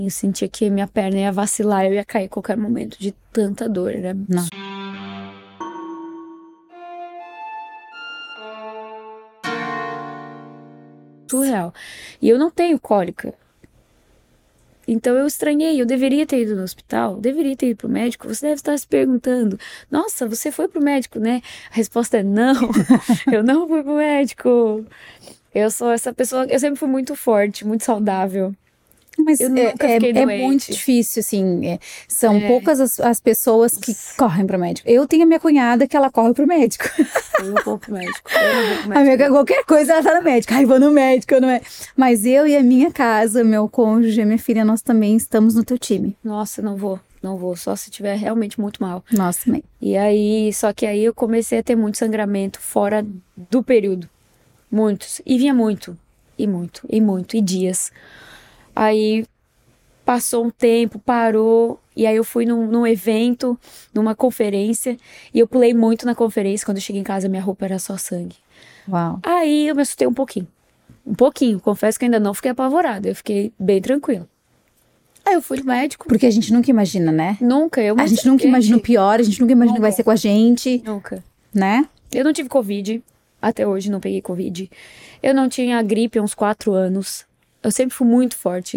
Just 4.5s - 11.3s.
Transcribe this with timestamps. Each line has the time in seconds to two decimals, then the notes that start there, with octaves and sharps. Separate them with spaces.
4.53 G3
4.93 G2
5.60 E4 C#6
6.71 F4
7.20 A5
7.93 F6
8.40 A3
9.44 D3 A#3 D4 F4 F#4 G5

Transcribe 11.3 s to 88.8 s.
surreal. E eu não tenho cólica, então eu estranhei, eu deveria ter ido no hospital, deveria ter ido pro médico. Você deve estar se perguntando: "Nossa, você foi pro médico, né?" A resposta é não. eu não fui pro médico. Eu sou essa pessoa, eu sempre fui muito forte, muito saudável. Mas é, é, é, muito difícil, assim. É, são é. poucas as, as, pessoas que correm pro médico. Eu tenho a minha cunhada que ela corre pro médico. Eu não vou pro médico. Eu não vou pro médico. Minha, qualquer coisa ela tá no médico. Ai, vou no médico, não é. Mas eu e a minha casa, meu cônjuge, a minha filha, nós também estamos no teu time. Nossa, não vou. Não vou, só se tiver realmente muito mal. Nossa, também. E aí, só que aí eu comecei a ter muito sangramento fora do período. Muitos. E vinha muito. E muito. E muito. E dias. Aí passou um tempo, parou, e aí eu fui num, num, evento, numa conferência, e eu pulei muito na conferência. Quando eu cheguei em casa, minha roupa era só sangue. Uau. Aí eu me assustei um pouquinho. Um pouquinho, confesso que ainda não fiquei apavorada, eu fiquei bem tranquila. Aí eu fui no médico. Porque a gente nunca imagina, né? Nunca, eu A gente nunca imagina o pior, a gente nunca imagina que vai ser com a gente. Nunca. Né? Eu não tive Covid, até hoje não peguei Covid. Eu não tinha gripe há uns quatro anos eu sempre fui muito forte.